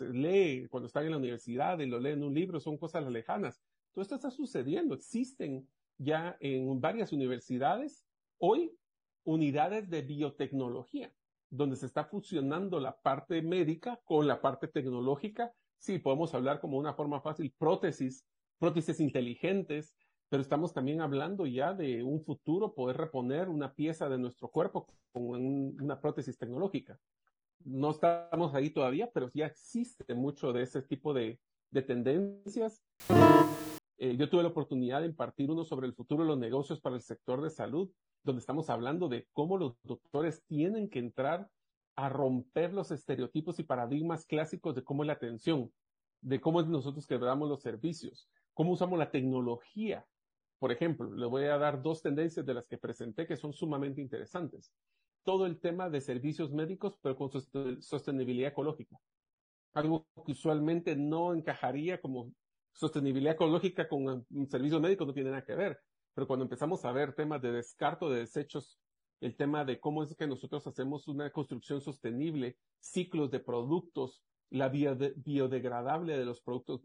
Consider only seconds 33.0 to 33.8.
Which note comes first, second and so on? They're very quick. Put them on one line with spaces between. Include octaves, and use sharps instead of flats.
F#3 F4 D3 D#3 E4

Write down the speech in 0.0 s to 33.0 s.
lee cuando está en la universidad y lo lee en un libro, son cosas lejanas. Todo esto está sucediendo. Existen ya en varias universidades hoy unidades de biotecnología, donde se está fusionando la parte médica con la parte tecnológica. Sí, podemos hablar como una forma fácil, prótesis prótesis inteligentes, pero estamos también hablando ya de un futuro poder reponer una pieza de nuestro cuerpo con una prótesis tecnológica. No estamos ahí todavía, pero ya existe mucho de ese tipo de, tendencias.